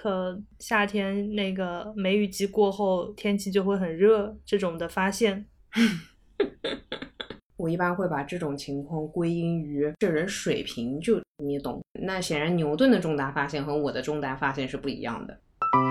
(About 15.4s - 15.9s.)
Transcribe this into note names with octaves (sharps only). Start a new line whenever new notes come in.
E6
C3 B5 D6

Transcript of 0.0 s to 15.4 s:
夏天那个梅雨季过后天气就会很热这种的发现。我一般会把这种情况归因于这人水平就你懂。那显然牛顿的重大发现和我的重大发现是不一样的。